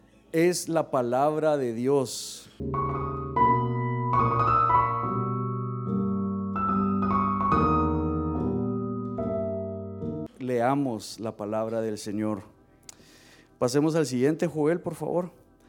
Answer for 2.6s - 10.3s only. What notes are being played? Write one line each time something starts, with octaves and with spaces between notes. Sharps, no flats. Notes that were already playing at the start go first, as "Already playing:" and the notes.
Already playing: D#2 C#3 G#3
C#6
C#6
D#6
B2 A#3 B5
C#6
A#2 A#3 D#6
C#6
D#6
E6
B5
C#6
B2 G3 B3
G2 G3 A#3
E6
G2 G3 B3 D#6
D#6
C#6
C#6
E2 D#3 A#3 D#6
A#2 G3 B3
G2 G3 A#3 E5
D#3 A#3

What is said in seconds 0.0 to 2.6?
es la palabra de Dios.